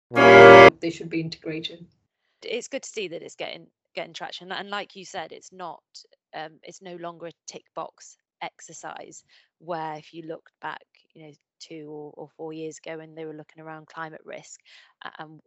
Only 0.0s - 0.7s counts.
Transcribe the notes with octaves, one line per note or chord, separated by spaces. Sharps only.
A#2 G3 A#3 C#4 E4